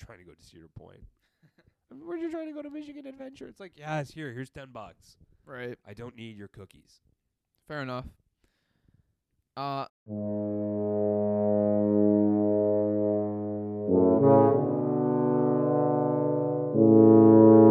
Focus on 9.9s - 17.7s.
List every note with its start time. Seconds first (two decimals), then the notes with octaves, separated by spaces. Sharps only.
10.09 G#2
13.88 F#2 A2
14.19 A2 C#3
14.51 B2 D3
16.73 A2 C#3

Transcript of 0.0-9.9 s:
trying to go to Cedar Point. We're just trying to go to Michigan Adventure. It's like, yes, here, here's ten bucks. Right. I don't need your cookies. Fair enough. Uh,